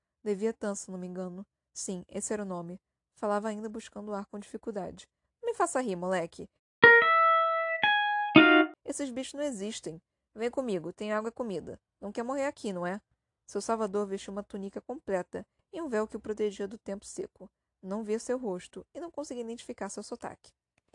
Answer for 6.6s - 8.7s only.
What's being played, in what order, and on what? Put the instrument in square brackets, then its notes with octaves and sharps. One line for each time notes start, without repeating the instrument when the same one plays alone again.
[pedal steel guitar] A#4
E5
G#5
D#4 F4 F#4 F5